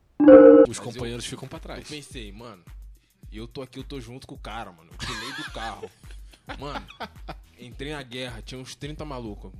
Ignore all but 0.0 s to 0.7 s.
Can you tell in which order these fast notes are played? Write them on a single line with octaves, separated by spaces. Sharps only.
D4 D#4 C5 A#4